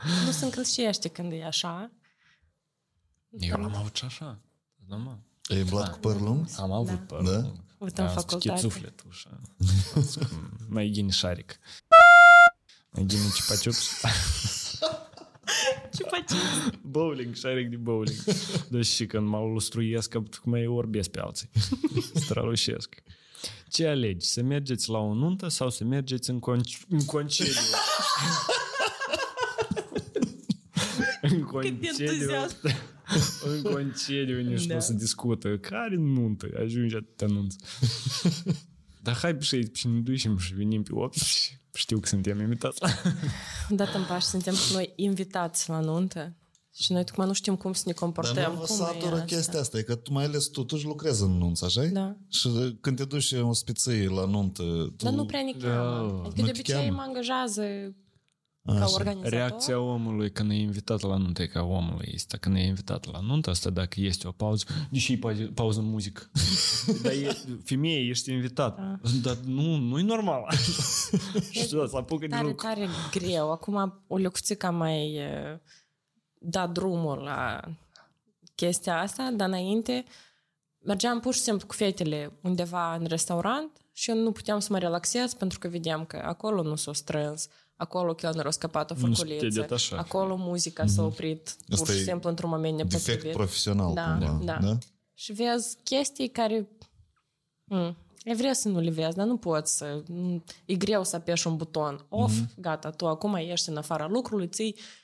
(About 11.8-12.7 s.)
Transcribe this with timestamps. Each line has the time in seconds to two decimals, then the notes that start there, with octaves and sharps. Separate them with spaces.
11.92 E5
12.00 F5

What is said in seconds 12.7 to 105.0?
Mai gine cipaciups. Ce faci? bowling, șaric de bowling. Deci și când mă lustruiesc, cum mai orbesc pe alții. Strălușesc. Ce alegi? Să mergeți la o nuntă sau să mergeți în, con- în concediu? în concediu. entuziasm. în concediu nici Da. nu se discută. Care nuntă? Ajunge atâta nunță. Dar hai și, și ne ducem și venim pe 8 și știu că suntem invitați. Odată în Paști suntem și noi invitați la nuntă și noi tocmai nu știm cum să ne Dar comportăm. nu vă cum satură e asta? chestia asta, e că tu mai ales tu, tu și lucrezi în nunță, așa Da. Și când te duci în ospiței la nuntă, tu... Dar nu prea ne cheamă. Da. Adică Nu de te obicei cheamă? mă angajează ca Așa. organizator. Reacția omului când e invitat la nuntă e ca omului este. Când e invitat la nuntă, asta dacă este o pauză, deși e pauze- pauză în muzică. Dar e, femeie, ești invitat. Dar nu, nu-i normal. și da, să apucă de Tare, lucru. tare greu. Acum o lecuțică am mai eh, dat drumul la chestia asta, dar înainte mergeam pur și simplu cu fetele undeva în restaurant și eu nu puteam să mă relaxez pentru că vedeam că acolo nu s-o strâns, acolo chelnerul a scăpat o Nu se furculiță, te detașa. acolo muzica s-a oprit pur Asta și e simplu într-un moment Defect nepotrivit. profesional, Da, cumva. da. da? Și vezi chestii care... Mm, e vrea să nu le vezi, dar nu poți să... mm, E greu să apeși un buton. Off, Mhm. gata, tu acum ești în afara lucrului, ții